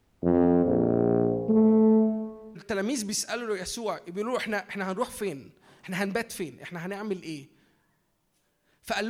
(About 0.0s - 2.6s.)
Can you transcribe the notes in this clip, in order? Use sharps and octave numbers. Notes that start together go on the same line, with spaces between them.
F2
A#1
A3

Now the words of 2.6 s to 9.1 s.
التلاميذ بيسألوا يسوع بيقولوا إحنا إحنا هنروح فين؟ إحنا هنبات فين؟ إحنا هنعمل إيه؟ فقال